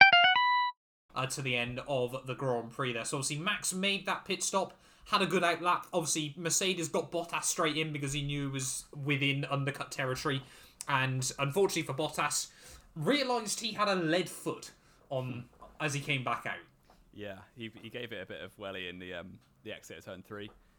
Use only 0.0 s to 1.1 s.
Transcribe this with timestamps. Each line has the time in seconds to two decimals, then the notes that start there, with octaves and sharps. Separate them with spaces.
0.01 G5
0.13 F5
0.24 F#5
0.36 B5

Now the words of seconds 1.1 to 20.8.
Uh, to the end of the Grand Prix there. So obviously, Max made that pit stop, had a good out lap. Obviously, Mercedes got Bottas straight in because he knew he was within undercut territory, and unfortunately for Bottas, realised he had a lead foot on as he came back out. Yeah, he, he gave it a bit of welly in the um, the exit at turn three.